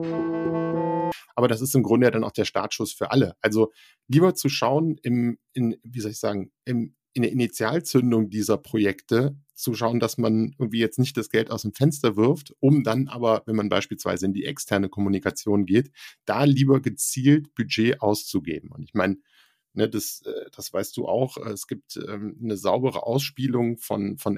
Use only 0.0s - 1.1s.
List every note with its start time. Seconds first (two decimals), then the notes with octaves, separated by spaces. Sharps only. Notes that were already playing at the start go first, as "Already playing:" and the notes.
Already playing: E3
0.11 A3
0.18 E3
0.32 A3
0.45 E3
0.52 A3
0.73 E3 F3